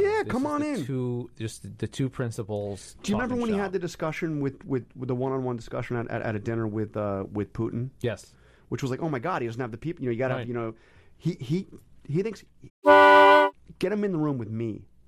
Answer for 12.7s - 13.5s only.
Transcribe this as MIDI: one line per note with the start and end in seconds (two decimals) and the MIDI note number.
12.85 13.44 62
12.85 13.44 67
12.85 13.44 83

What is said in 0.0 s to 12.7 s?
Yeah, This come on in. Two just the, two principals. Do you remember when he had the discussion with, with, with the one-on-one discussion at, at, at a dinner with uh, with Putin? Yes. which was like, oh my god, he doesn't have the people. You know, you got to, Right. you know, he he he thinks